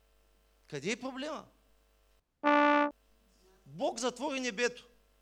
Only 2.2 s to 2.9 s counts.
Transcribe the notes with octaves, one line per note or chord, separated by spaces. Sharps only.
D4